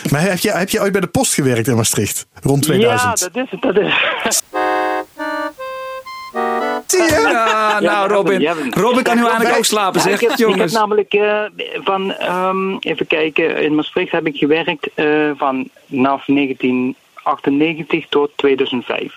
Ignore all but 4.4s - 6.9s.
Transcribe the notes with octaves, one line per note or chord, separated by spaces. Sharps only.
D#4 F#4 G#4 C5
D4 D#4 D5
C5
C6
A#3 F#4 G4 D#5
B3 D4 A4 E5 B5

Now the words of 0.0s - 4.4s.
Maar heb je, heb je ooit bij de post gewerkt in Maastricht? Rond 2000? Ja, dat is het. Dat is.